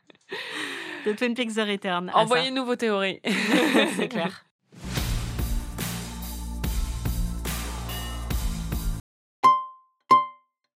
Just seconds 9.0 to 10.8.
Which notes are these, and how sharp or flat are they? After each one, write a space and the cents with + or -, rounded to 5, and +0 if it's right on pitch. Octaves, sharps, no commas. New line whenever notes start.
C6 -5
C6 -5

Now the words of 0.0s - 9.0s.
de Twin Peaks The Return. Envoyez-nous vos théories. C'est clair.